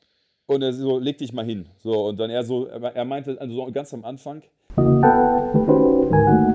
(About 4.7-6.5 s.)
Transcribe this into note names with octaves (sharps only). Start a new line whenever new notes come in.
E2 C#3 A#3 E4 F#4 D#5
B3 A4 B4 F#5 G5 A5
D#3 A3 G4 B4
C#4 D#4 F#4 G4 B4 C5
D2 G#2 D#3 A#4 G#5
A3 A#3 D#4 F#4 F#5